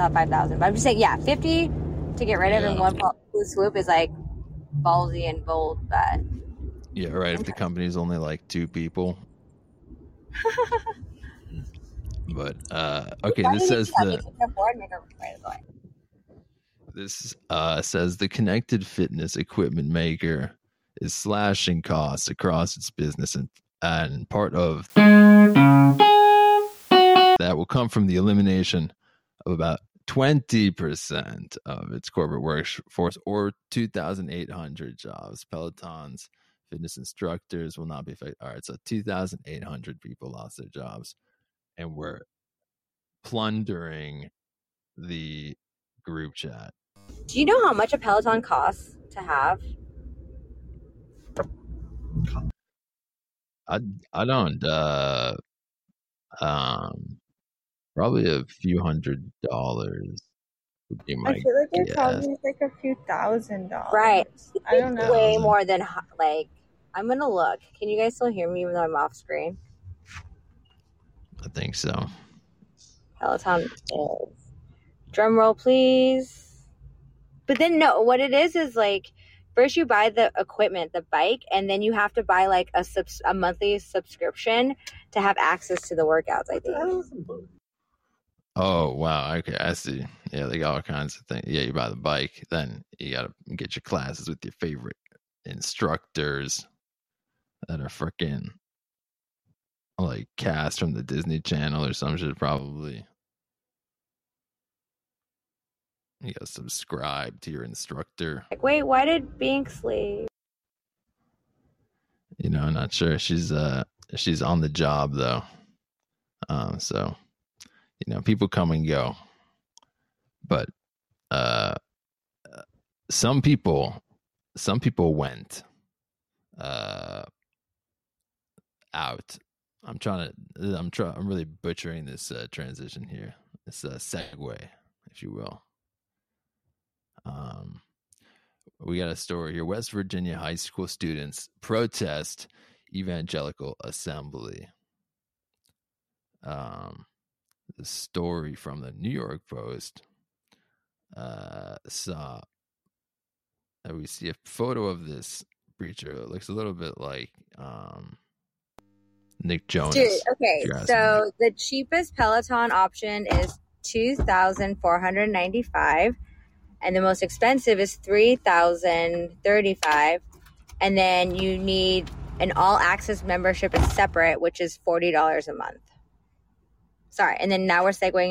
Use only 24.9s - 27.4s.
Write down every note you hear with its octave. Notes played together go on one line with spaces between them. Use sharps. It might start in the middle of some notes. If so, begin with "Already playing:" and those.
G#3
C#3
G#4
F#4
F#4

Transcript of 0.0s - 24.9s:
have five thousand. But I'm just saying, yeah, fifty to get rid of in one swoop is like ballsy and bold. But yeah, right. If the company's only like two people. but uh okay, this says the Make it their board, make it right away. This uh, says the connected fitness equipment maker is slashing costs across its business, and, and part of